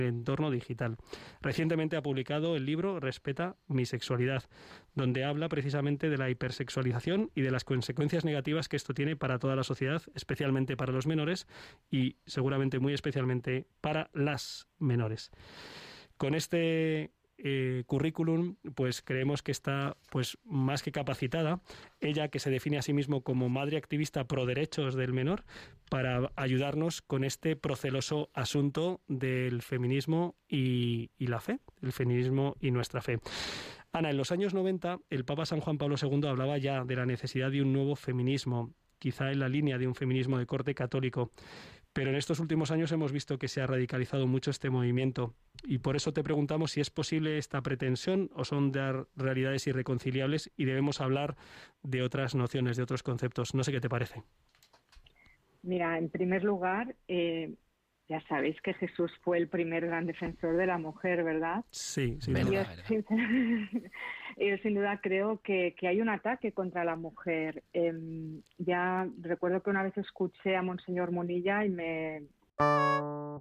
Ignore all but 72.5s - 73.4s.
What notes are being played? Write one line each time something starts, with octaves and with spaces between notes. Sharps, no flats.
D3 D5
C#5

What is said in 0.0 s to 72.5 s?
entorno digital. Recientemente ha publicado el libro Respeta mi sexualidad, donde habla precisamente de la hipersexualización y de las consecuencias negativas que esto tiene para toda la sociedad, especialmente para los menores y seguramente muy especialmente para las menores. Con este eh, currículum, pues creemos que está pues más que capacitada, ella que se define a sí mismo como madre activista pro derechos del menor, para ayudarnos con este proceloso asunto del feminismo y, y la fe, el feminismo y nuestra fe. Ana, en los años 90 el Papa San Juan Pablo II hablaba ya de la necesidad de un nuevo feminismo, quizá en la línea de un feminismo de corte católico. Pero en estos últimos años hemos visto que se ha radicalizado mucho este movimiento y por eso te preguntamos si es posible esta pretensión o son de realidades irreconciliables y debemos hablar de otras nociones, de otros conceptos. No sé qué te parece. Mira, en primer lugar, eh, ya sabéis que Jesús fue el primer gran defensor de la mujer, ¿verdad? Sí, sí. Yo, sin, duda creo que, hay un ataque contra la mujer. Em, ya recuerdo que una vez escuché a Monseñor Monilla y me,